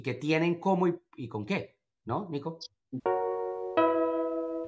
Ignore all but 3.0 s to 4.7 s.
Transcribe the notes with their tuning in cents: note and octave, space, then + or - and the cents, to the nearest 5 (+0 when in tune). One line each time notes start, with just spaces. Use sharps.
F#4 +0 A#4 +0 C#5 +0
E4 +0 B4 +0 E5 -45